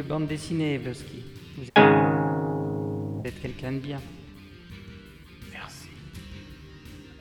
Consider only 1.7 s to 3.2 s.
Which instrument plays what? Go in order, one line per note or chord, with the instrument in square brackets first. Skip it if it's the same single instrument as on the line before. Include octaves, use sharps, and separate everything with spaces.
[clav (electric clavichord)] G#1 G#2 C#3 G#3 G#5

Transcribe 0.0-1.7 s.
bandes dessinées, Vlosky. Vous